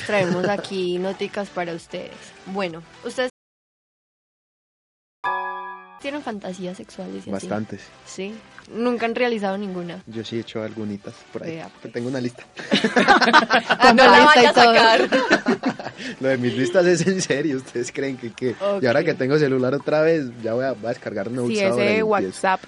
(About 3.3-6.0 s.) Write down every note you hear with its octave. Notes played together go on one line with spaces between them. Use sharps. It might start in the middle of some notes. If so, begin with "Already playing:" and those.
F#3 G5 G#5 B5 D6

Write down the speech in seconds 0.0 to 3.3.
traemos aquí noticas para ustedes. Bueno, ¿ustedes